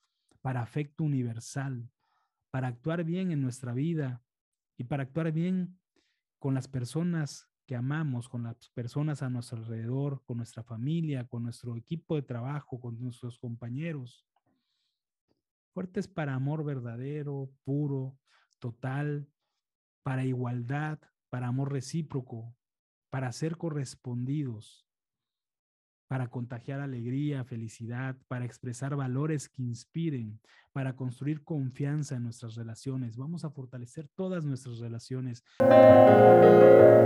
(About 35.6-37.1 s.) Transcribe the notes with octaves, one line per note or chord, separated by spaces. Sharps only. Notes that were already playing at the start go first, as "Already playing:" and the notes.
Already playing: A#2 C4 C5 C#5
C4 D#5
D#5
A#2
F#5
G#3 F#5
C5
F3
C5
G#3 A#4
C#4 C5
A#2 D#5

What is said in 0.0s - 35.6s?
para afecto universal, para actuar bien en nuestra vida y para actuar bien con las personas que amamos, con las personas a nuestro alrededor, con nuestra familia, con nuestro equipo de trabajo, con nuestros compañeros. Fuertes para amor verdadero, puro, total, para igualdad, para amor recíproco, para ser correspondidos, para contagiar alegría, felicidad, para expresar valores que inspiren, para construir confianza en nuestras relaciones. Vamos a fortalecer todas nuestras relaciones